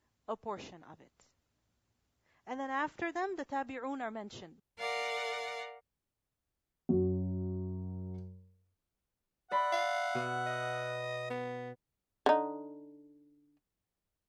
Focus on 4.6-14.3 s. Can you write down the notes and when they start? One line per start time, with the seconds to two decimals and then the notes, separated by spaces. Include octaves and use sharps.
4.78 A#4 D5 F5 F#5
6.89 F#2 F#3
9.51 D5 E5 F#5 B5 C6
9.72 F5
10.15 B2
10.46 D#5
11.30 B3
12.26 D3 D#4